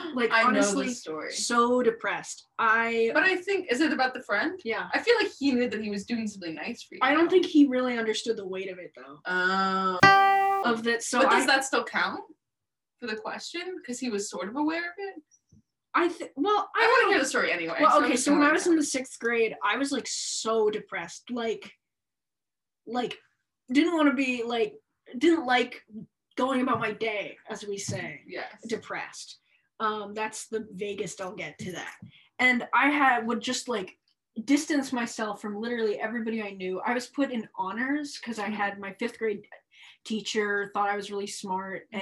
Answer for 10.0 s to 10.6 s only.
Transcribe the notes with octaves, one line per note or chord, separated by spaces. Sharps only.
G4